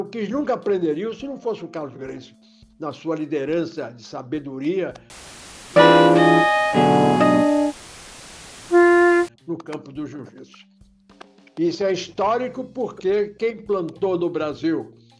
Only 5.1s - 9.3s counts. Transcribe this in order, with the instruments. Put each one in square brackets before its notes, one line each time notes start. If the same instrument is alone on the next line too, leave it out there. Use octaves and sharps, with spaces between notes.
[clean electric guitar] E3 D4 G#4 [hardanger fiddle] C4 B4 [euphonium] F4 [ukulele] D5
[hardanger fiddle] D#5 G#5
[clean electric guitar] G#2 B2 F#3 [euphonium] D3 [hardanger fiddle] G#4
[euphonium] D4 [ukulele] D#5
[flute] F4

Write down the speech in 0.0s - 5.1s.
Que nunca aprenderiam se não fosse o Carlos Grace, na sua liderança de sabedoria